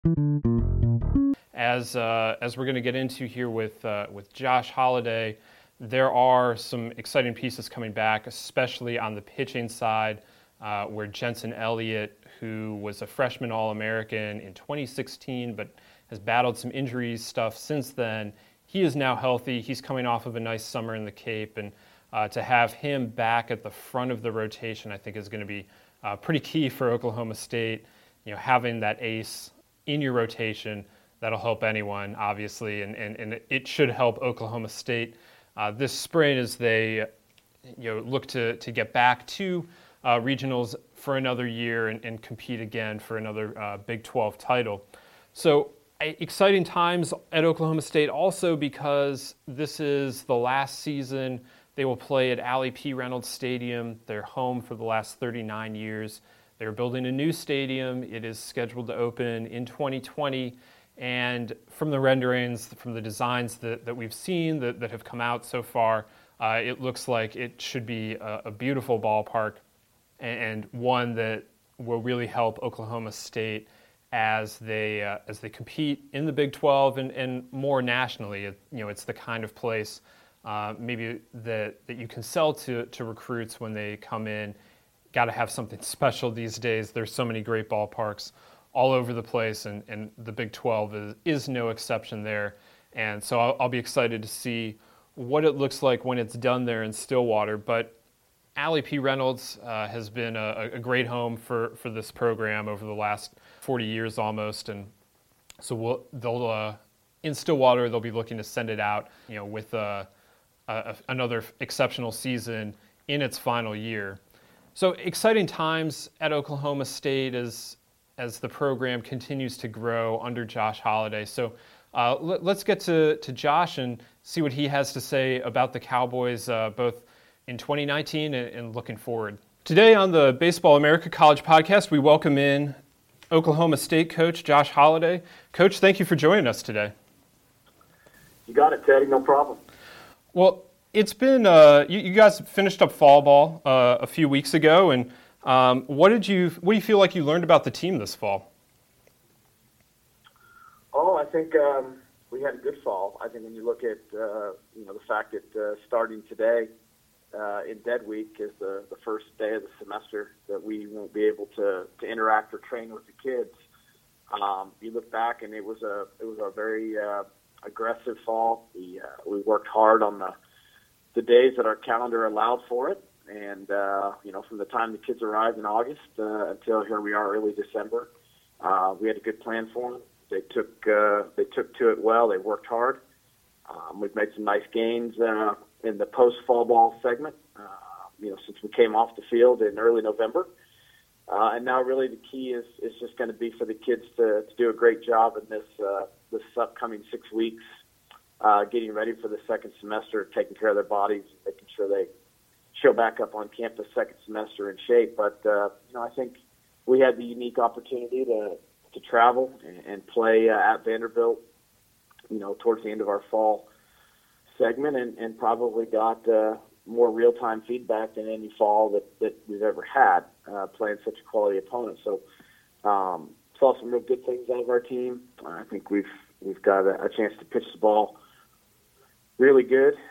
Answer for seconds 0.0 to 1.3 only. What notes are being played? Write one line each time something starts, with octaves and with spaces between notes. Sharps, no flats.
E3
D3
A#2
F1
A#2
D1
C#4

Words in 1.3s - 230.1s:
as, uh, as we're going to get into here with, uh, with Josh Holliday, there are some exciting pieces coming back, especially on the pitching side uh, where Jensen Elliott, who was a freshman All American in 2016 but has battled some injuries stuff since then, he is now healthy. He's coming off of a nice summer in the Cape, and uh, to have him back at the front of the rotation, I think, is going to be uh, pretty key for Oklahoma State. You know, having that ace in your rotation that'll help anyone, obviously, and, and, and it should help Oklahoma State uh, this spring as they you know look to to get back to uh, regionals for another year and, and, compete again for another uh, Big 12 title. So exciting times at Oklahoma State also because this is the last season they will play at Allie P. Reynolds Stadium. They're home for the last 39 years. They're building a new stadium. It is scheduled to open in 2020. And from the renderings, from the designs that, that we've seen that, that have come out so far, uh, it looks like it should be a, a beautiful ballpark and, one that will really help Oklahoma State as they uh, as they compete in the Big 12 and, and more nationally. You know, it's the kind of place uh, maybe that that you can sell to to recruits when they come in. Got to have something special these days. There's so many great ballparks all over the place, and, and the Big 12 is, is no exception there. And so I'll, I'll be excited to see what it looks like when it's done there in Stillwater. But Allie P. Reynolds uh, has been a, a, great home for, for this program over the last 40 years almost, and so we'll, they'll uh, in Stillwater they'll be looking to send it out, you know, with uh, a, another exceptional season in its final year. So exciting times at Oklahoma State as as the program continues to grow under Josh Holliday. So uh, let, us get to, to Josh and see what he has to say about the Cowboys, uh, both in 2019 and, and looking forward. Today on the Baseball America College podcast, we welcome in Oklahoma State coach Josh Holliday. Coach, thank you for joining us today. You got it, Teddy. No problem. Well, it's been uh, you, you, guys finished up fall ball uh, a few weeks ago, and um, what did you what do you feel like you learned about the team this fall? Oh, I think um, we had a good fall. I think when you look at uh, you know the fact that uh, starting today uh, in dead week is the, the first day of the semester that we won't be able to, to interact or train with the kids. Um, you look back and it was a it was a very uh, aggressive fall. We uh, we worked hard on the the days that our calendar allowed for it, and uh, you know from the time the kids arrived in August uh, until here we are early December, uh, we had a good plan for them. They took uh, they took to it well. They worked hard. Um, we've made some nice gains uh, in the post fall ball segment. Uh, you know, since we came off the field in early November, uh, and now really the key is is just going to be for the kids to, to do a great job in this uh, this upcoming six weeks, uh, getting ready for the second semester, taking care of their bodies, making sure they show back up on campus second semester in shape. But uh, you know, I think we had the unique opportunity to to travel and, and play uh, at Vanderbilt. You know, towards the end of our fall segment and, and probably got uh, more real time feedback than any fall that, that we've ever had uh, playing such a quality opponent. So um, saw some real good things out of our team. I think we've we've got a, a chance to pitch the ball really good